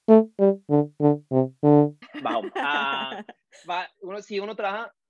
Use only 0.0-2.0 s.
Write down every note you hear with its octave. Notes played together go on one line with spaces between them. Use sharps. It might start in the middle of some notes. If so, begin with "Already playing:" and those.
A3
G3
D3
D3
C3
D3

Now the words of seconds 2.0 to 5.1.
ah, va, uno, si uno trabaja,